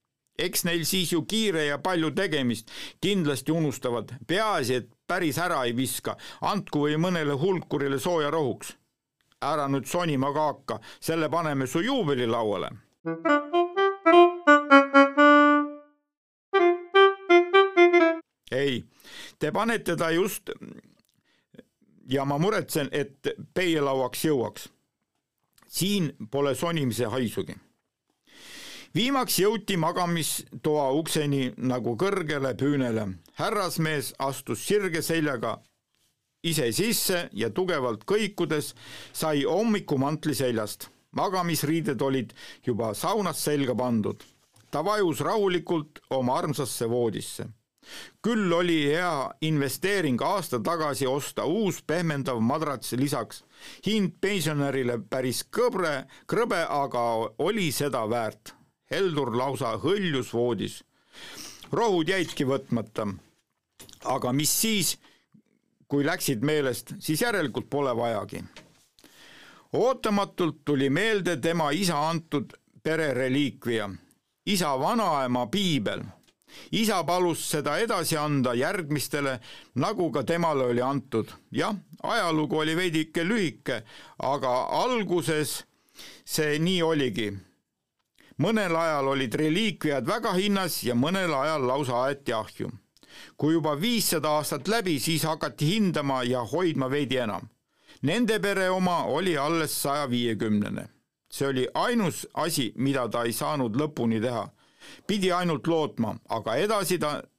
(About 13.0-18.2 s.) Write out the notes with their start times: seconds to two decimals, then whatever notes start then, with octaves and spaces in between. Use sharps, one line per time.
13.05 E3
13.24 E4
13.28 D4
13.53 F4
13.76 G4
14.06 E4
14.12 F4
14.47 D4
14.71 C#4
14.95 C#4
15.17 D4
16.54 G4
16.59 F4
16.95 G4
17.30 F4
17.53 G4
17.77 F4
17.93 F4
18.00 E4